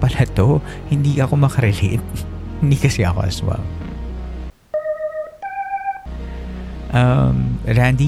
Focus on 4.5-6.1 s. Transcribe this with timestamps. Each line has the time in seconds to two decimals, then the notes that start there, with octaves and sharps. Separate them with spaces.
4.74 D#5
5.42 G5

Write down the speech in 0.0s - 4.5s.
pala to, hindi ako makarelate. hindi kasi ako aswang.